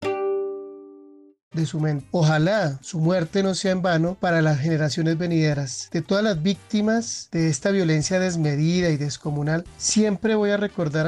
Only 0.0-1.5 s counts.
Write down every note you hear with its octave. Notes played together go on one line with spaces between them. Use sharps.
D4 G4